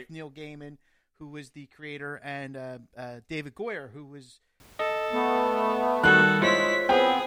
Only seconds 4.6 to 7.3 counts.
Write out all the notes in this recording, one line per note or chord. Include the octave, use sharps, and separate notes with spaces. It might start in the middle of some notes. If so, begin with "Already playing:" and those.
A4 D#5
A3 B3
D#3 G3 F#4 A4 F#6
G#3 E4 F4 C5 C#5 B6
B3 C4 G#4 G5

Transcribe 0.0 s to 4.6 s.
with Neil Gaiman, who was the creator, and uh, uh, David Goyer, who was